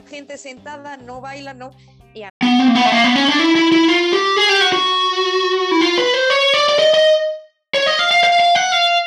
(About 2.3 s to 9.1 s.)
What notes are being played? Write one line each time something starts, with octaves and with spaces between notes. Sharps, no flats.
B3
C4
A#3
B3
A3
A#3
B3
C#4
D4
E4
E4
E4
F4
G4
G#4
G4
F#4
F#4
E4
F4
B4
C5
C#5
D5
D5
D#5
D#5
C#5
D#5
F5
F5
F5
F5
F#5
F5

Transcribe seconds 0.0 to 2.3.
gente sentada, no baila, no, y a